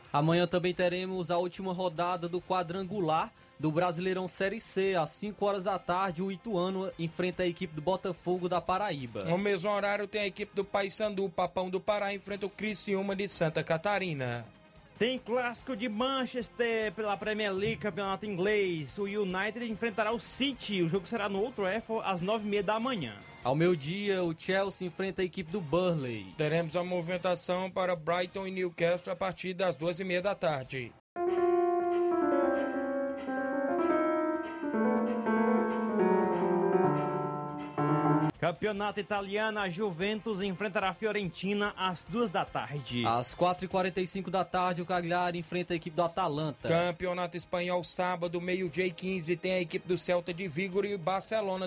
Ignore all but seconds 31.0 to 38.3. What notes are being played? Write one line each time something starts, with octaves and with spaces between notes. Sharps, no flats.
F4
F#4
F4
F4
E4
D4
C#4
C4
C#4
C4
C#4
D4
F4
E4
D#4
D4
A3
B3
A#3
A3
A#3
B3
A3
G#3
F#3
G3
F#3
F3
G3
G3
G3
F#3
D3
D3
D#3
D3
D#3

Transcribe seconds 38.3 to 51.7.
Campeonato italiano, a Juventus enfrentará a Fiorentina às duas da tarde. Às 4h45 da tarde, o Cagliari enfrenta a equipe do Atalanta. Campeonato espanhol, sábado, meio-dia e 15, tem a equipe do Celta de Vigo e Barcelona